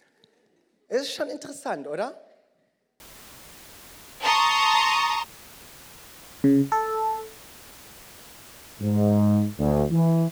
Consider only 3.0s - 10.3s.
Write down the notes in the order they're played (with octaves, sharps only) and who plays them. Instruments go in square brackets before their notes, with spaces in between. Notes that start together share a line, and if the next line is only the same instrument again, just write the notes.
[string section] A5 A#5 C6 C#6 D#6
[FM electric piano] C#3
A4
[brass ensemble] G#2
D2
E3